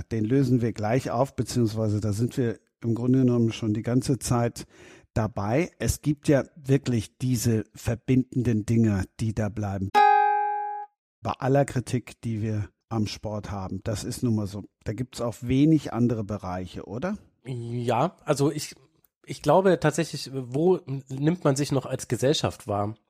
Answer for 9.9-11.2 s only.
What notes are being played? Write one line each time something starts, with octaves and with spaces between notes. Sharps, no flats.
G#4 G5